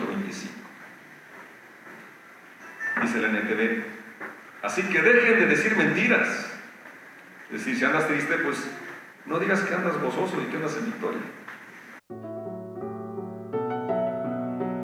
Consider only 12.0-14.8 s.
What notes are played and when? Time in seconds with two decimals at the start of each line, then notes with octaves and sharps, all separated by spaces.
12.10 A2 F#4
12.23 E4
12.36 F#4
12.45 F#3
12.75 F#4
12.81 A2 G4
13.17 F#3
13.53 B2 A4
13.70 F#5
13.89 F#3 E5
14.07 E5
14.24 B2
14.60 F#3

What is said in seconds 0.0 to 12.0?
25. Dice el NTV. Así que dejen de decir mentiras. Es decir, si andas triste, pues no digas que andas gozoso y que andas en victoria.